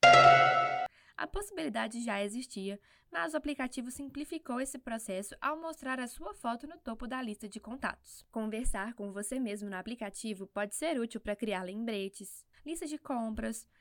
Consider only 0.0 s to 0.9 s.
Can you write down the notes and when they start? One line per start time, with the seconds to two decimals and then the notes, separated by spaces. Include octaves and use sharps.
0.03 F5
0.13 E5
0.24 F#5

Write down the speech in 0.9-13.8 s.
A possibilidade já existia, mas o aplicativo simplificou esse processo ao mostrar a sua foto no topo da lista de contatos. Conversar com você mesmo no aplicativo pode ser útil para criar lembretes, lista de compras,